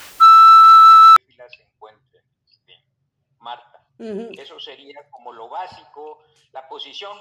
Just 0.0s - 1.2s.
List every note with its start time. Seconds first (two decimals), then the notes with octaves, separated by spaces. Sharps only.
0.21 E6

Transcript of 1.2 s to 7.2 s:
fila se encuentren. Marta. Eso sería como lo básico. La posición,